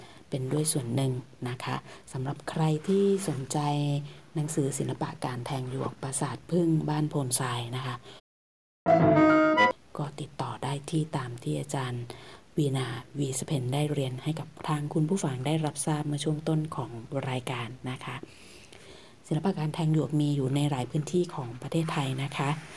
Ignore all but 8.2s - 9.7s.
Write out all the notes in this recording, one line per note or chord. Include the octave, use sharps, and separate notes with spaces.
A1 E5 F5
G#1 D2
D#4
F6
G#2 B5